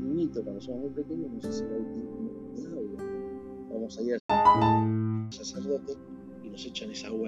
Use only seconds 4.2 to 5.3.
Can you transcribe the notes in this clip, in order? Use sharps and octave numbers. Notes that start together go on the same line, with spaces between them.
G#3 A5
B5
A2
A5